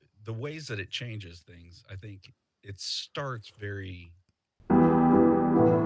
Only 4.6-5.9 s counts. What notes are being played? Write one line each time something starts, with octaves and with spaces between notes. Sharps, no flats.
E2 E3 G3
E2 E3 G3
A2 E3 B3 E4